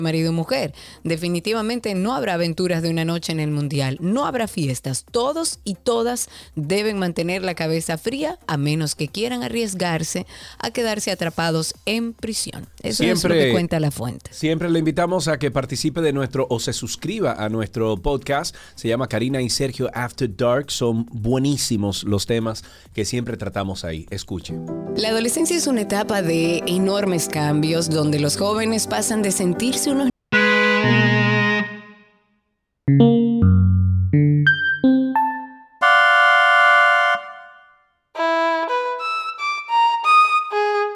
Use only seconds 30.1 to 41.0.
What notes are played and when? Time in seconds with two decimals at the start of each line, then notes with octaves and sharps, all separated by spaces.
30.33 G#3 B4
30.84 B2 A#3 A#5
32.88 C#3
33.00 A#3
33.42 F#2
34.13 D3
34.47 G6
34.84 C4
35.15 A5
35.82 D5 F5 F#5 C6
38.17 E4
38.70 B4
39.01 E6
39.40 D6
39.69 A#5
40.05 D#6
40.52 G#4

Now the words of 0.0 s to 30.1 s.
marido y mujer. Definitivamente no habrá aventuras de una noche en el Mundial, no habrá fiestas. Todos y todas deben mantener la cabeza fría, a menos que quieran arriesgarse a quedarse atrapados en prisión. Eso es lo que cuenta la fuente. Siempre le invitamos a que participe de nuestro o se suscriba a nuestro podcast se llama Karina y Sergio After Dark. Son buenísimos los temas que siempre tratamos ahí. Escuche. La adolescencia es una etapa de enormes cambios donde los jóvenes pasan de sentirse unos